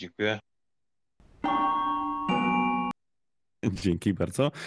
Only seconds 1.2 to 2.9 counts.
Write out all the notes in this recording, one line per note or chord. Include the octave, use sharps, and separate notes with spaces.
D4 G5 A#5 C#6
F#3 B3 G#5 D7 F7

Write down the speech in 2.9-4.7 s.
Dzięki bardzo.